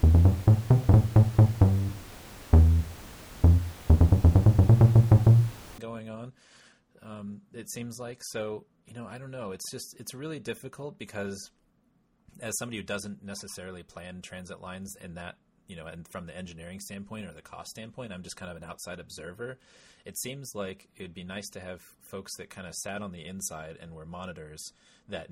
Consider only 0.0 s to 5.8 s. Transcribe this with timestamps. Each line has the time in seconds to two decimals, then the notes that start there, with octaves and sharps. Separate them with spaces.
0.03 E2
0.14 F2
0.25 G2
0.47 A2
0.70 C3
0.89 G2
0.93 A2
1.16 A2
1.38 A2
1.61 G2
2.53 E2
3.44 F2
3.90 E2
4.01 F2
4.12 G2
4.24 F2
4.35 G2
4.46 A2
4.58 G2
4.69 A#2
4.81 A#2
4.95 A#2
5.11 A2
5.26 A#2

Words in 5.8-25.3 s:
going on. Um, it seems like so. You know, I don't know. It's just it's really difficult because as somebody who doesn't necessarily plan transit lines in that you know, and from the engineering standpoint or the cost standpoint, I'm just kind of an outside observer. It seems like it would be nice to have folks that kind of sat on the inside and were monitors that